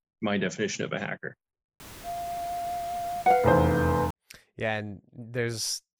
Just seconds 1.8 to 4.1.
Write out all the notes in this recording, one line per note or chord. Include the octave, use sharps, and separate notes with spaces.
F5
B4 F5 F#5
F1 E2 C5